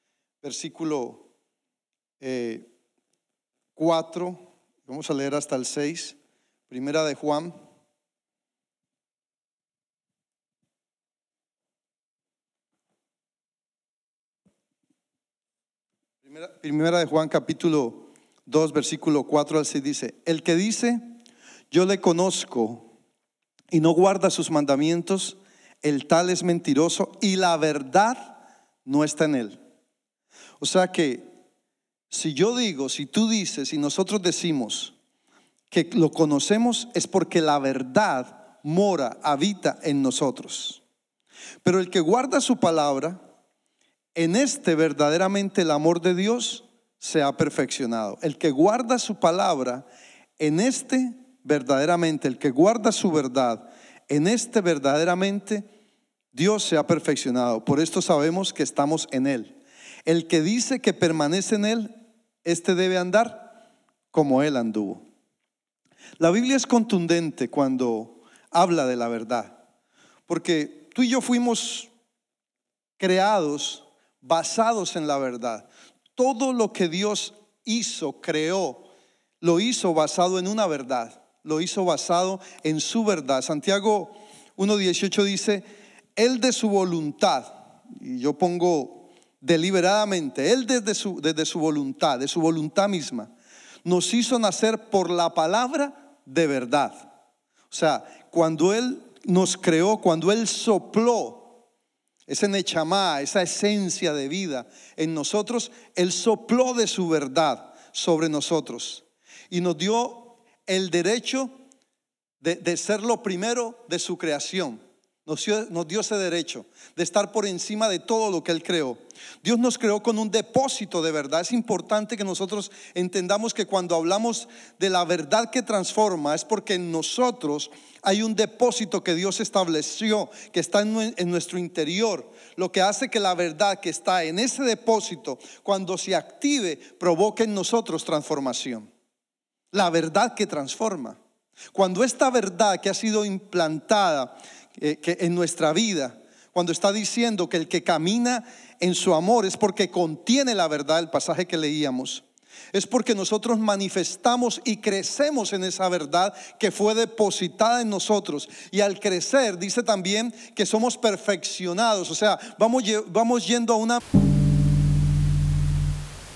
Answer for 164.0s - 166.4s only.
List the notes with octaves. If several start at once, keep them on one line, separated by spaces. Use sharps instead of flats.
F1 D3 G3 C#4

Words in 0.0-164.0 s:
versículo 4, eh, vamos a leer hasta el 6, Primera de Juan. Primera, de Juan capítulo 2, versículo 4 al 6 dice, el que dice, yo le conozco y no guarda sus mandamientos, el tal es mentiroso y la verdad no está en él. O sea que si yo digo, si tú dices y nosotros decimos que lo conocemos es porque la verdad mora, habita en nosotros. Pero el que guarda su palabra, en este verdaderamente el amor de Dios se ha perfeccionado. El que guarda su palabra, en este verdaderamente, el que guarda su verdad, en este verdaderamente Dios se ha perfeccionado. Por esto sabemos que estamos en Él. El que dice que permanece en Él, este debe andar como Él anduvo. La Biblia es contundente cuando habla de la verdad, porque tú y yo fuimos creados basados en la verdad. Todo lo que Dios hizo, creó, lo hizo basado en una verdad, lo hizo basado en su verdad. Santiago 1.18 dice, Él de su voluntad, y yo pongo deliberadamente, Él desde su, desde su voluntad, de su voluntad misma, nos hizo nacer por la palabra de verdad. O sea, cuando Él nos creó, cuando Él sopló ese nechamá, esa esencia de vida en nosotros, Él sopló de su verdad sobre nosotros y nos dio el derecho de, ser lo primero de su creación. Nos dio, ese derecho de estar por encima de todo lo que Él creó. Dios nos creó con un depósito de verdad. Es importante que nosotros entendamos que cuando hablamos de la verdad que transforma es porque en nosotros hay un depósito que Dios estableció, que está en nuestro interior. Lo que hace que la verdad que está en ese depósito, cuando se active, provoque en nosotros transformación. La verdad que transforma. Cuando esta verdad que ha sido implantada eh, que en nuestra vida, cuando está diciendo que el que camina en su amor es porque contiene la verdad, el pasaje que leíamos es porque nosotros manifestamos y crecemos en esa verdad que fue depositada en nosotros. Y al crecer, dice también que somos perfeccionados, o sea, vamos, vamos yendo a una